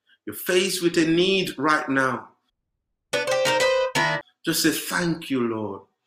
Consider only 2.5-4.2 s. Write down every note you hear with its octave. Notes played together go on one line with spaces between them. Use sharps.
B3 D4
G4 C5
D#4 A#4 C5
B4 C5 D#5
D#3 A#3 D4 E4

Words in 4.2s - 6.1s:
Just say, Thank you, Lord,